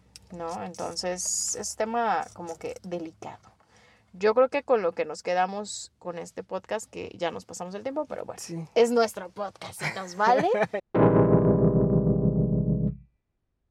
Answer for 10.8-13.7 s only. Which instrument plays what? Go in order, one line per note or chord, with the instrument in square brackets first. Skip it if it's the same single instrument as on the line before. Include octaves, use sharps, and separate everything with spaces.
[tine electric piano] A#1 C3 D#3 E3 G3 G#3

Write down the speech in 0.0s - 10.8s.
¿No? Entonces es tema como que delicado. Yo creo que con lo que nos quedamos con este podcast, que ya nos pasamos el tiempo, pero bueno, Sí. es nuestro podcast, nos vale.